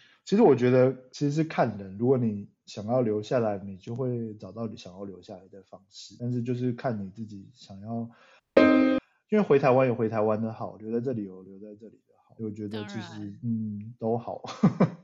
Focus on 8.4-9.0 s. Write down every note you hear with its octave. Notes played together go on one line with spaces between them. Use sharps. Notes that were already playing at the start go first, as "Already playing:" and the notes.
C4 D#4